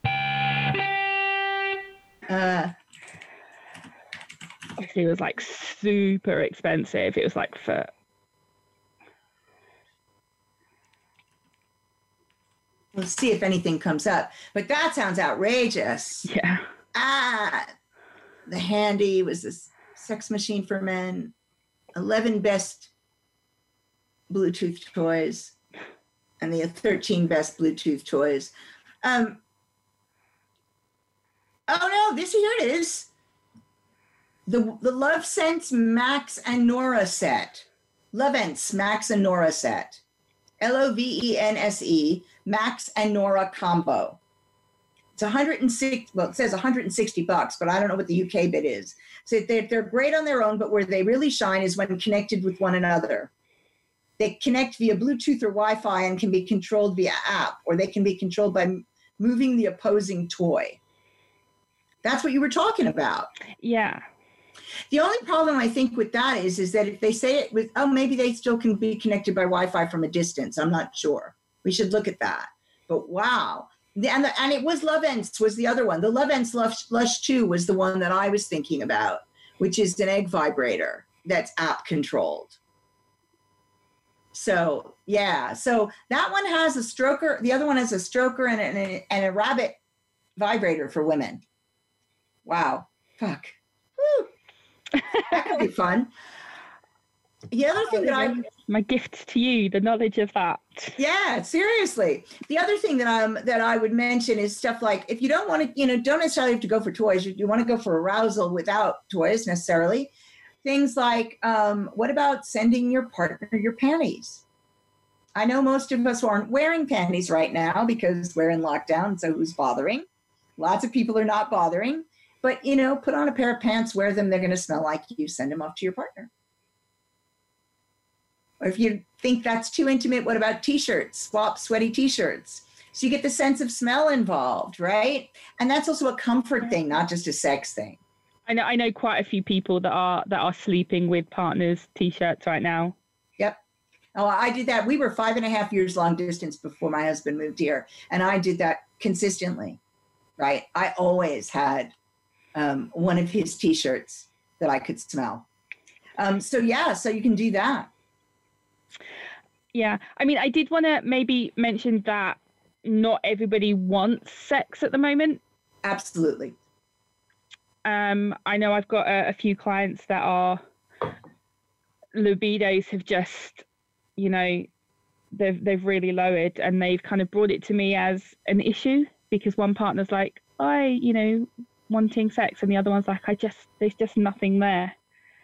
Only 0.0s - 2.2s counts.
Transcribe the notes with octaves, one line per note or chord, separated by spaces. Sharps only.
C#2 G5
G4 G5